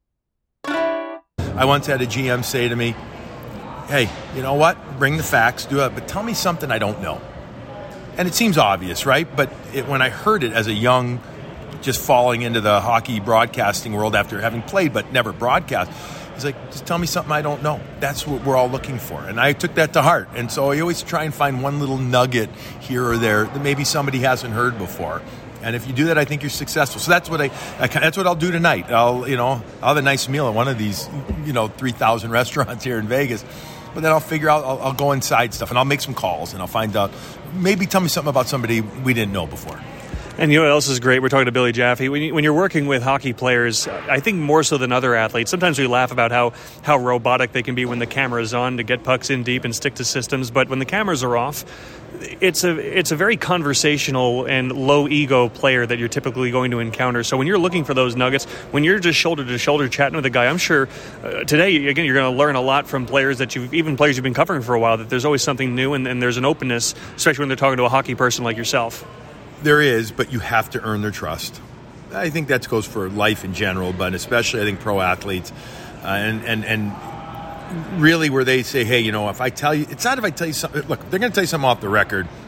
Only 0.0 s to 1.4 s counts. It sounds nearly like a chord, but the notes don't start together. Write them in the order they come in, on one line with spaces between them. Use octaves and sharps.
C#5 D4 F4 E4 G4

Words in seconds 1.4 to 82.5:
I once had a GM say to me, "Hey, you know what? Bring the facts, do it, but tell me something I don't know." and it seems obvious, right? But it, when I heard it as a young just falling into the hockey broadcasting world after having played but never broadcast. He's like, just tell me something I don't know. That's what we're all looking for. And I took that to heart. And so I always try and find one little nugget here or there that maybe somebody hasn't heard before. And if you do that, I think you're successful. So that's what I, I that's what I'll do tonight. I'll you know I'll have a nice meal at one of these you know three thousand restaurants here in Vegas. But then I'll figure out I'll, I'll go inside stuff and I'll make some calls and I'll find out maybe tell me something about somebody we didn't know before. And you know what else is great? We're talking to Billy Jaffe. When, you, you're working with hockey players, I think more so than other athletes, sometimes we laugh about how, how robotic they can be when the camera is on to get pucks in deep and stick to systems. But when the cameras are off, it's a it's a very conversational and low ego player that you're typically going to encounter. So when you're looking for those nuggets, when you're just shoulder to shoulder chatting with a guy, I'm sure uh, today again you're going to learn a lot from players that you've even players you've been covering for a while. That there's always something new and, and there's an openness, especially when they're talking to a hockey person like yourself. There is, but you have to earn their trust. I think that goes for life in general, but especially I think pro athletes, uh, and and and really where they say, hey, you know, if I tell you, it's not if I tell you something. Look, they're going to tell you something off the record.